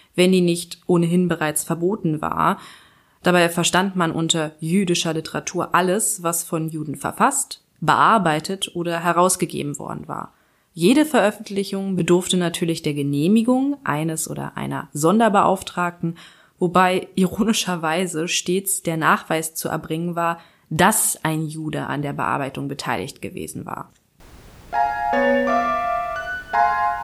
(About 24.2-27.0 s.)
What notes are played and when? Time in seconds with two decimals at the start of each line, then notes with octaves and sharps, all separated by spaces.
24.73 F5 G#5 A#5
25.13 B3 C#5 A6
25.47 E5 F5 D6
26.16 F#6
26.53 F5 G#5 A#5 C6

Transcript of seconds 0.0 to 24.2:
wenn die nicht ohnehin bereits verboten war. Dabei verstand man unter jüdischer Literatur alles, was von Juden verfasst, bearbeitet oder herausgegeben worden war. Jede Veröffentlichung bedurfte natürlich der Genehmigung eines oder einer Sonderbeauftragten, wobei ironischerweise stets der Nachweis zu erbringen war, dass ein Jude an der Bearbeitung beteiligt gewesen war.